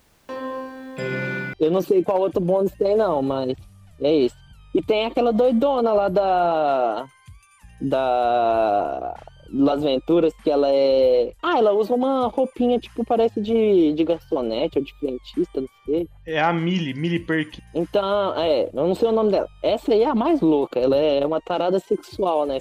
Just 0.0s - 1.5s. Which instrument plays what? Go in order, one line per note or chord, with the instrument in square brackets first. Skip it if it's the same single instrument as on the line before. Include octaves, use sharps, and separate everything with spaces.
[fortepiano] C4
[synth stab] C3 D#7 [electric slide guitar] F3 G3 [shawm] D4